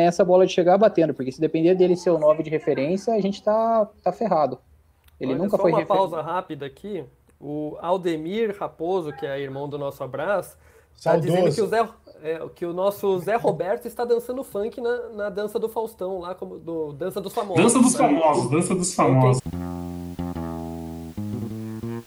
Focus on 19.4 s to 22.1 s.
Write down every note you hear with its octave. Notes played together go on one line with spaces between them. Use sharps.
E2
F2
F2
E2
G#2
B2
A#2
A2
A#2